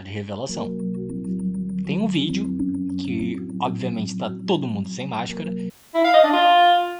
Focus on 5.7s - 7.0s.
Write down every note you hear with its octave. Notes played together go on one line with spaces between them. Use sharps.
E4
F5
D#5
D4
F4